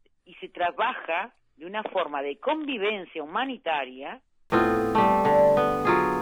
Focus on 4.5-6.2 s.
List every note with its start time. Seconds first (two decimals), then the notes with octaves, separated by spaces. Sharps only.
4.52 A2 B3 C4 F4
4.95 G3 A3
5.25 D3
5.57 B3
5.85 F#3 F4 G#4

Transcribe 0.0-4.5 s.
y se trabaja de una forma de convivencia humanitaria